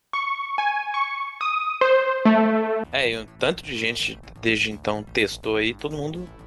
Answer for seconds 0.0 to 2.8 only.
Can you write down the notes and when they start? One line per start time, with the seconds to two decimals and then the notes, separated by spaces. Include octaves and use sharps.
0.13 C#6
0.58 G#5
0.94 C#6
1.41 D#6
1.81 C5
2.25 A3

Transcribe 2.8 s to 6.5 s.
É, e um tanto de gente desde então testou aí, todo mundo